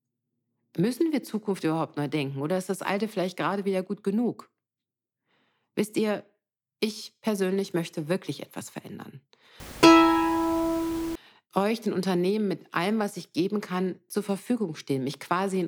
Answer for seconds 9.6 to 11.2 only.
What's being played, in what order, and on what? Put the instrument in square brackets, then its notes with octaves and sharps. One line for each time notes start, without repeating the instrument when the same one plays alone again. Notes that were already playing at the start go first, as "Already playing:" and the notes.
[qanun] E4 E5 G#5 A#5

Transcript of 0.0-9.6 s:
Müssen wir Zukunft überhaupt neu denken oder ist das Alte vielleicht gerade wieder gut genug? Wisst ihr, ich persönlich möchte wirklich etwas verändern